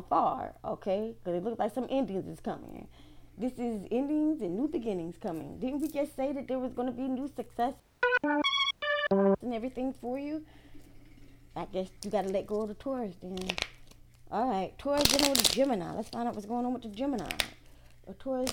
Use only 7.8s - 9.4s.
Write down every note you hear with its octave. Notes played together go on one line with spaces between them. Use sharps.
B4
D4
C#6
D5
G3